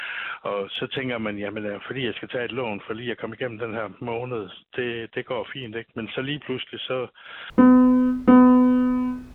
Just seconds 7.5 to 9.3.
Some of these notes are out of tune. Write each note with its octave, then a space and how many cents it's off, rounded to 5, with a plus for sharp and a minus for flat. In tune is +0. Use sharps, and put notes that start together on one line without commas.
B3 +40
B3 +30